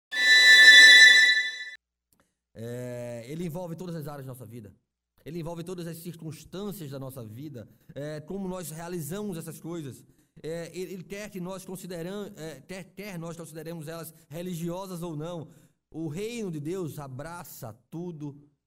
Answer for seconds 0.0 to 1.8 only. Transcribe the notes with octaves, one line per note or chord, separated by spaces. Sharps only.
A6 B6